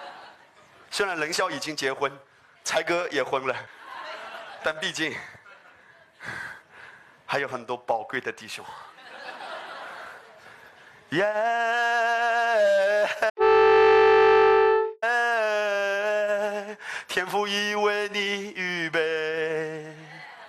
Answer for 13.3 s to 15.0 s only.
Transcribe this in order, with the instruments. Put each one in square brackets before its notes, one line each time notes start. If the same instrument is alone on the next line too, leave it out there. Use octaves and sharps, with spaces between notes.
[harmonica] G4 A4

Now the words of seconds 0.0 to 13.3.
虽然冷笑已经结婚，才哥也婚了，但毕竟还有很多宝贵的弟兄。耶！